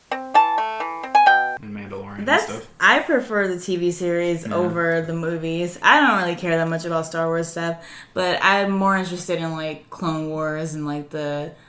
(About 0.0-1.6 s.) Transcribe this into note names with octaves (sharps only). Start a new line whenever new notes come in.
C4
E3 A5
A3
E3
C4
G#5
B2 G5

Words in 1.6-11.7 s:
and Mandalorian That's and stuff. I prefer the TV series over the movies. I don't really care that much about Star Wars stuff, but I'm more interested in like Clone Wars and like the